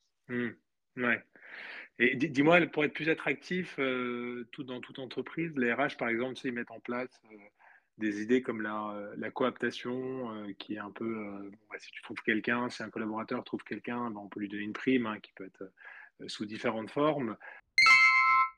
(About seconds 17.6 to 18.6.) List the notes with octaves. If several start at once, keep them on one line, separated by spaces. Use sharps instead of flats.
C6 E6 C7 C#7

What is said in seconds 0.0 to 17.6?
Mmh. Ouais. Et dis-moi, pour être plus attractif euh, tout, dans toute entreprise, les RH, par exemple, ils mettent en place des idées comme la, cooptation, qui est un peu, bah, si tu trouves quelqu'un, si un collaborateur trouve quelqu'un, bah, on peut lui donner une prime hein, qui peut être sous différentes formes.